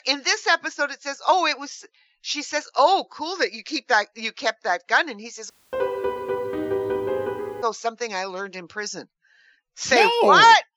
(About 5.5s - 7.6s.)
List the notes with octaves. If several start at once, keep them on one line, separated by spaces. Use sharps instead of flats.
C5
G4 B4
G4 B4
G4 B4
D#4 G4
G4 B4
G4 B4
G#4 C5
G4 B4
G#4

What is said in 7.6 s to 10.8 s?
"Oh, something I learned in prison." Say No. what?